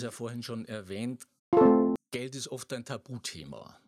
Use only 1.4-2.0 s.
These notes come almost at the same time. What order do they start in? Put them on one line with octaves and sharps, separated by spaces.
F4 A4 C4 A3